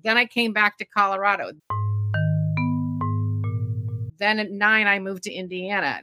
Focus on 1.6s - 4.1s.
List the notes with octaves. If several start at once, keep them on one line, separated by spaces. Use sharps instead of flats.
G#2
D#3
B3
G#2
A#2
A#2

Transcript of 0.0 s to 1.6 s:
Then I came back to Colorado.